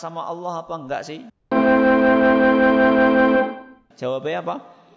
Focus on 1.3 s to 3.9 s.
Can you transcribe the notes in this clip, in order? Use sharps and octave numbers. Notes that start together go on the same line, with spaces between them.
A3 C4 E4 C5 G5